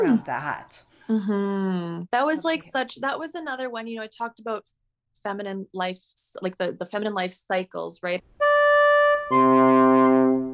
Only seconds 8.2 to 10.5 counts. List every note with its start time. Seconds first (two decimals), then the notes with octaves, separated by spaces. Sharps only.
8.41 D5
9.31 C3 C6